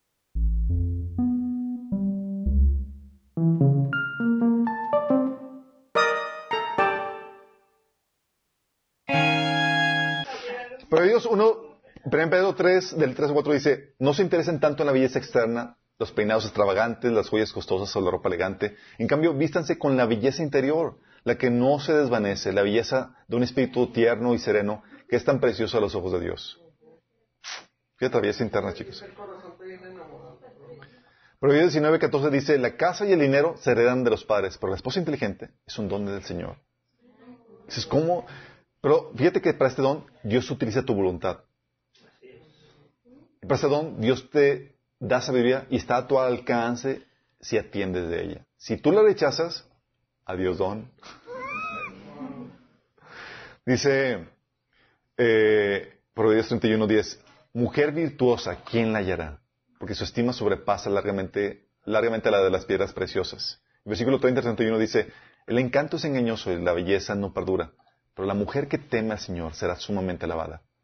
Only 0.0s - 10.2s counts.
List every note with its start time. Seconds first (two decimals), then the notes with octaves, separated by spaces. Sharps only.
0.35 A1
0.70 F2
1.18 B3
1.92 G3
2.46 C#2
3.37 E3
3.61 C#3
3.93 F6
4.20 A#3
4.41 A#3
4.67 A5
4.93 D5
5.10 C4
5.95 A#4 D5 D#5 D#6
6.51 A4 A#5
6.78 G4 A4 D5 G5 A5
9.09 D#3 C#4 F5 G#5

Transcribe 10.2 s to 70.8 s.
Pero Dios, uno, 1 Pedro 3, del 3 al 4 dice, no se interesen tanto en la belleza externa, los peinados extravagantes, las joyas costosas o la ropa elegante. En cambio, vístanse con la belleza interior, la que no se desvanece, la belleza de un espíritu tierno y sereno que es tan precioso a los ojos de Dios. Fíjate la belleza interna, chicos. Proverbios 19, 14 dice, la casa y el dinero se heredan de los padres, pero la esposa inteligente es un don del Señor. Dices, ¿cómo? Pero fíjate que para este don Dios utiliza tu voluntad. para este don Dios te da sabiduría y está a tu alcance si atiendes de ella. Si tú la rechazas, adiós don. Dice eh, Proverbios 31, 10, mujer virtuosa, ¿quién la hallará? Porque su estima sobrepasa largamente, largamente la de las piedras preciosas. El versículo 30 31 dice, el encanto es engañoso y la belleza no perdura, pero la mujer que teme al Señor será sumamente alabada.